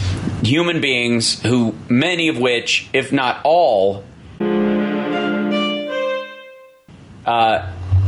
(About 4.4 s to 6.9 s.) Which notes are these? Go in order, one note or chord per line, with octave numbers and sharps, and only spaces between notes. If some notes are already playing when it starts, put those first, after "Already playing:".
Already playing: D3 F3 G#3 D4
F5
D5
C5